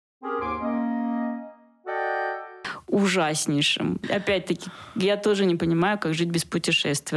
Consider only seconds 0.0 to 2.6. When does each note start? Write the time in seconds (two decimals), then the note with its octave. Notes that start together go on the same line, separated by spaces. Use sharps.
0.23 C4 C#4 G4 G#4 A#4
0.41 D#2 G#2 G#5 C6 D6
0.61 A#3 C#4 D#5
1.87 F#4 A4 D5 D#5 F#5 G5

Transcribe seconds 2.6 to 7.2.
ужаснейшим. Опять-таки, я тоже не понимаю, как жить без путешествий.